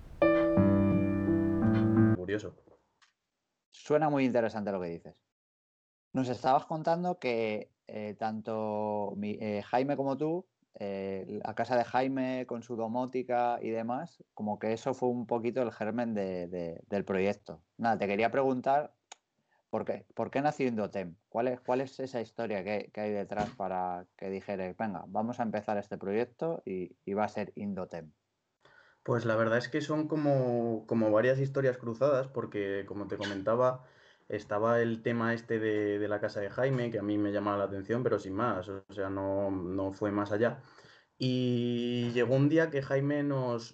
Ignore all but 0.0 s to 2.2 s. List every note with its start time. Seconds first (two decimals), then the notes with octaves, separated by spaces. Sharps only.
0.22 E3 D5
0.57 G2
0.92 G2
1.27 E3
1.62 A2
1.97 A2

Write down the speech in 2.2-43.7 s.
curioso. Suena muy interesante lo que dices. Nos estabas contando que eh, tanto eh, Jaime como tú, la casa de Jaime con su domótica y demás, como que eso fue un poquito el germen de, de, del proyecto. Nada, te quería preguntar ¿Por qué, ¿Por qué nació Indotem? ¿Cuál es, cuál es esa historia que, que, hay detrás para que dijere, venga, vamos a empezar este proyecto y, y, va a ser Indotem? Pues la verdad es que son como, como varias historias cruzadas, porque como te comentaba, estaba el tema este de, de, la casa de Jaime, que a mí me llamaba la atención, pero sin más, o sea, no, no fue más allá. Y llegó un día que Jaime nos,